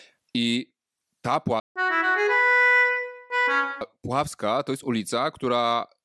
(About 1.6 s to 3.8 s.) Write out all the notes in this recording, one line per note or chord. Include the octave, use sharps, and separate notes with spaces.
F#4
E4
F#4
G#4
B4
B4
C#4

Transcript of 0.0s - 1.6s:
I ta